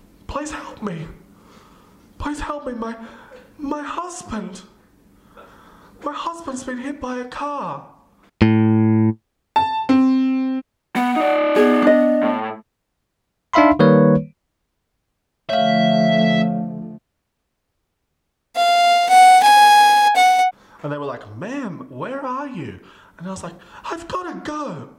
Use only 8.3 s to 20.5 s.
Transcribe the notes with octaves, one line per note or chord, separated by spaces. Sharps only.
A2
A5
C4
B3 F#5
D#4 D5
B3 G#4
D4 D#5
A2
D4 D#4 E5 F5 B5 C6
D#3 G3 A#3 B4 C#5
D3 F3 A3 C#5 E5 F5
F5
F#5
G#5
F#5